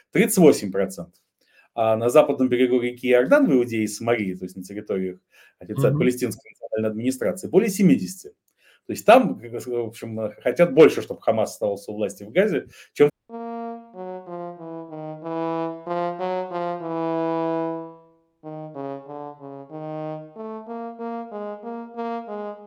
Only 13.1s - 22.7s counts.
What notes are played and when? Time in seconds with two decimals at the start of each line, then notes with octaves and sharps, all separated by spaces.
13.30 A#3
13.94 F#3
14.27 F3
14.58 E3
14.90 D#3
15.23 E3
15.86 F3
16.19 F#3
16.51 F3
16.82 E3
18.44 D#3
18.75 C#3
19.07 D3
19.39 C#3
19.71 D#3
20.36 A3
20.68 A#3
20.99 A#3
21.31 G#3
21.63 A#3
21.96 A#3
22.28 G#3